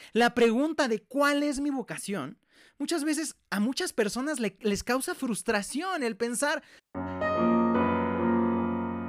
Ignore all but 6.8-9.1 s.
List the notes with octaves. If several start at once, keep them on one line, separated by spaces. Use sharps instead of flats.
F#2
D#5
F3 A#3
F#2 B4
F3 A#3
F#2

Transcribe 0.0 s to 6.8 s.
La pregunta de cuál es mi vocación, muchas veces a muchas personas les causa frustración el pensar